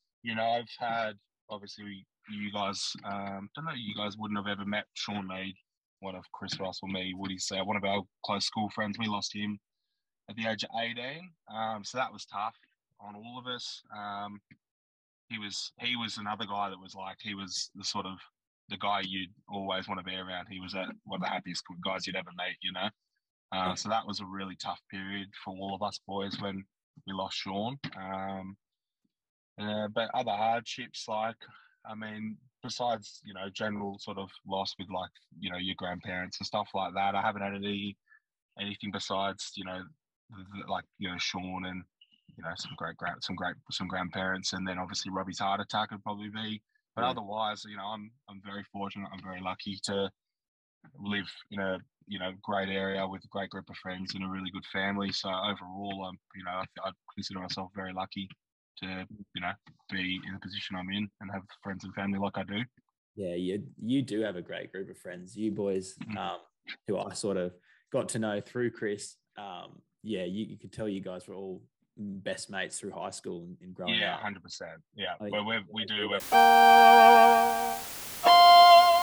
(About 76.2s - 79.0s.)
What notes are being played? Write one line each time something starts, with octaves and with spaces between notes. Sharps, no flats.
A#3 G5
F5 C6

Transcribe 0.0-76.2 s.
you know, I've had obviously you guys. Um, don't know, you guys wouldn't have ever met Sean Mead, one of Chris Russell, me, Woody's uh, one of our close school friends. We lost him at the age of 18. Um, so that was tough on all of us. Um, he was he was another guy that was like he was the sort of the guy you'd always want to be around. He was a, one of the happiest guys you'd ever meet, you know. Uh, So that was a really tough period for all of us boys when we lost Sean. Um, uh, but other hardships, like I mean, besides you know general sort of loss with like you know your grandparents and stuff like that, I haven't had any anything besides you know like you know Sean and you know some great grand some great some grandparents, and then obviously Robbie's heart attack would probably be. But Yeah. otherwise, you know, I'm I'm very fortunate. I'm very lucky to live in a you know great area with a great group of friends and a really good family. So overall, I'm you know I, I consider myself very lucky to you know be in the position I'm in and have friends and family like I do. Yeah, you you do have a great group of friends. You boys, Mhm. um, who I sort of got to know through Chris. Um, yeah, you, you could tell you guys were all best mates through high school and, and growing yeah, up. hundred percent. Yeah, well, we've, we do yeah.